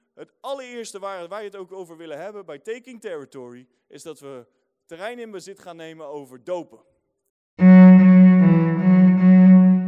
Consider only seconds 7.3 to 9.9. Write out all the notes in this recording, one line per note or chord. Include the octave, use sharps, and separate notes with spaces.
F#3
F#3
E3
F#3
F#3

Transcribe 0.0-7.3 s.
Het allereerste waar wij het ook over willen hebben bij Taking Territory, is dat we terrein in bezit gaan nemen over dopen.